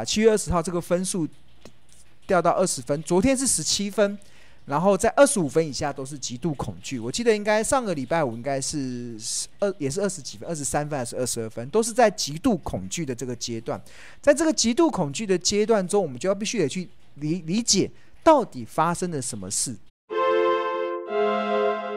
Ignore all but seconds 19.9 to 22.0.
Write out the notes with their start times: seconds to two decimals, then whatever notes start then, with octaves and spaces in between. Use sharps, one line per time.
20.11 F4 A4 C5
21.08 G#3 G#4 C5 E5 F5